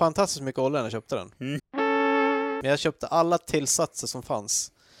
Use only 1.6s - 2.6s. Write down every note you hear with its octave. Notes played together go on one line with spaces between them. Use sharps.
C#4 A4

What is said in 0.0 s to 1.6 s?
fantastiskt mycket olja när jag köpte den. Mm.